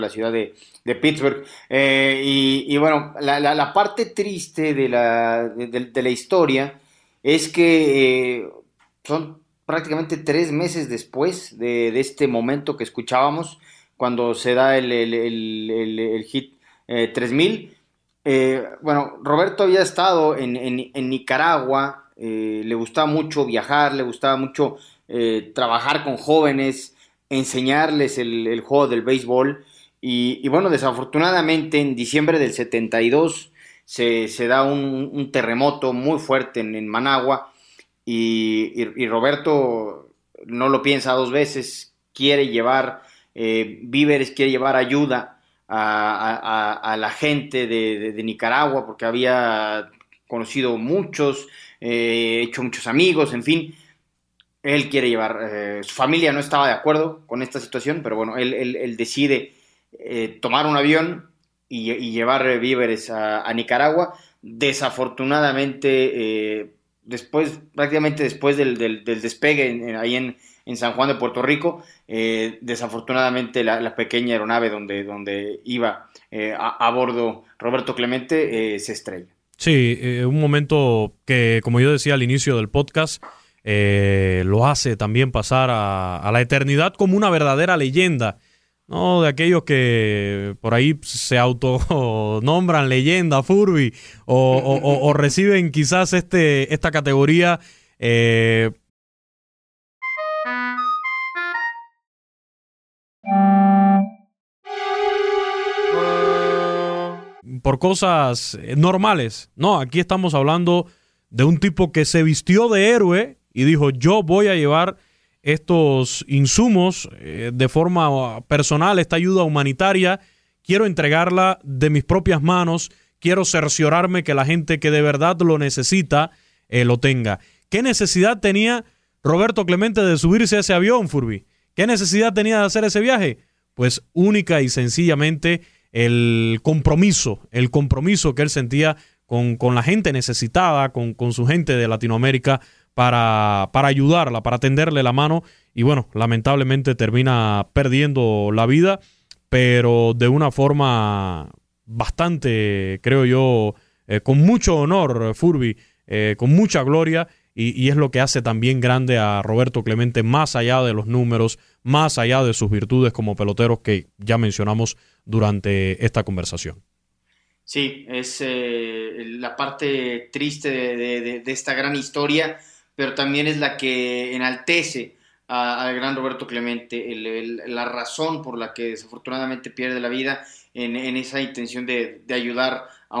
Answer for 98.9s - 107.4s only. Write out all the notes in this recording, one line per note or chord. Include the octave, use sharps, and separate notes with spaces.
C6
D#5
B3
D#6
C6
F4
A#5
G3 A3 G5
G4 G#4 F#5
F3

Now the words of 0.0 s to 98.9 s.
la ciudad de, Pittsburgh. Eh, y, bueno, la, parte triste de la, de, la historia es que eh, son prácticamente tres meses después de, este momento que escuchábamos, cuando se da el, hit 3000. bueno, Roberto había estado en, en Nicaragua, le gustaba mucho viajar, le gustaba mucho eh, trabajar con jóvenes, enseñarles el, juego del béisbol. Y, bueno, desafortunadamente en diciembre del 72 se, se da un, terremoto muy fuerte en, Managua y, Roberto no lo piensa dos veces, quiere llevar eh, víveres, quiere llevar ayuda a, la gente de, Nicaragua porque había conocido muchos, eh, hecho muchos amigos, en fin, él quiere llevar, eh, su familia no estaba de acuerdo con esta situación, pero bueno, él, decide eh, tomar un avión y, llevar víveres a, Nicaragua. Desafortunadamente, eh, después, prácticamente después del, despegue ahí en, San Juan de Puerto Rico, desafortunadamente la, pequeña aeronave donde, donde iba a, a, bordo Roberto Clemente se estrella. Sí, un momento que, como yo decía al inicio del podcast, eh, lo hace también pasar a, la eternidad como una verdadera leyenda. ¿no? De aquellos que por ahí se autonombran leyenda, Furby, o, reciben quizás este, esta categoría eh,